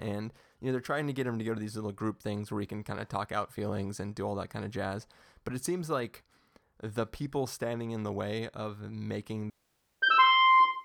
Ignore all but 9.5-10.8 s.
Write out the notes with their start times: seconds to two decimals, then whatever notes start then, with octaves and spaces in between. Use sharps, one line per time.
10.03 G6
10.11 E6
10.19 C6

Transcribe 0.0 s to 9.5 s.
and you know they're trying to get him to go to these little group things where he can kind of talk out feelings and do all that kind of jazz. But it seems like the people standing in the way of making